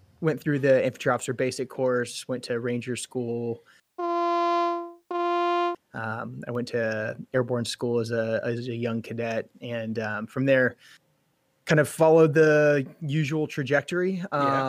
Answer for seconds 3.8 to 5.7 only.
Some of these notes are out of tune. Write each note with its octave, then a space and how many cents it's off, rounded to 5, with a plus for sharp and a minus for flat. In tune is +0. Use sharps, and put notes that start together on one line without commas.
F4 -30
F4 -5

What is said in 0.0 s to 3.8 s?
went through the infantry officer basic course, went to Ranger school.